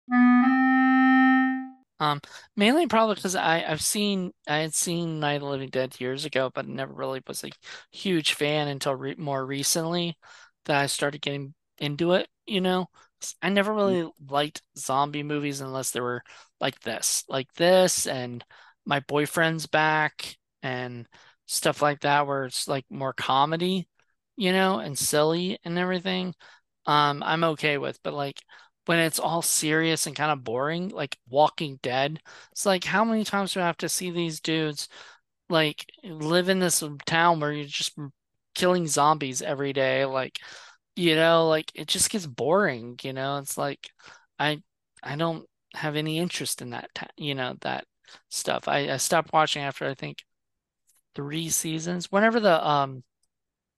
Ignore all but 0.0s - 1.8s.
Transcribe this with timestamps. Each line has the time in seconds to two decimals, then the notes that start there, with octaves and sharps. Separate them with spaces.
0.11 B3
0.42 C4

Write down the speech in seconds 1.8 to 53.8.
Um, mainly probably because I I've seen I had seen Night of the Living Dead years ago, but never really was a huge fan until re more recently that I started getting into it. You know, I never really liked zombie movies unless they were like this, like this, and My Boyfriend's Back and stuff like that, where it's like more comedy, you know, and silly and everything. Um, I'm okay with, but like when it's all serious and kind of boring, like Walking Dead. It's like how many times do I have to see these dudes like live in this town where you're just killing zombies every day? Like, you know, like it just gets boring, you know? It's like I I don't have any interest in that, you know, that stuff. I, I stopped watching after I think three seasons. Whenever the um